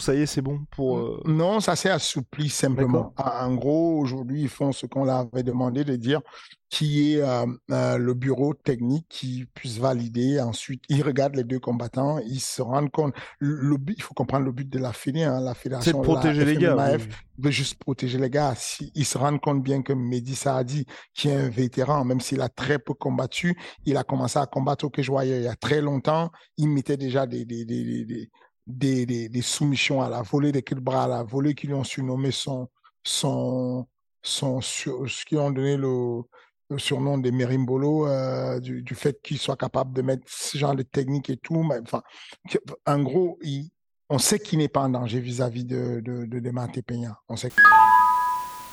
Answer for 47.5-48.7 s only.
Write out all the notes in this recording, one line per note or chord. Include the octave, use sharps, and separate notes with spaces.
G#6
D#6
A5
B5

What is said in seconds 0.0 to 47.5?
Ça y est, c'est bon pour. Euh, non, ça s'est assoupli simplement. En gros, aujourd'hui, ils font ce qu'on leur avait demandé de dire qui est euh, euh, le bureau technique qui puisse valider. Ensuite, ils regardent les deux combattants, ils se rendent compte. Le, but, il faut comprendre le but de la fédé, hein, la fédération. C'est de protéger les gars. veut juste protéger les gars. Si, ils se rendent compte bien que Mehdi Saadi, qui est un vétéran, même s'il a très peu combattu, il a commencé à combattre au Kejoyer il y a très longtemps. Il mettait déjà des, des, des, des des, des, des, soumissions à la volée, des bras à la volée qui lui ont surnommé son, son, son, ce qui ont donné le, le surnom des Merimbolo, euh, du, fait qu'il soit capable de mettre ce genre de technique et tout. Mais, enfin, en gros, il, on sait qu'il n'est pas en danger vis-à-vis de, de, de Peña. On sait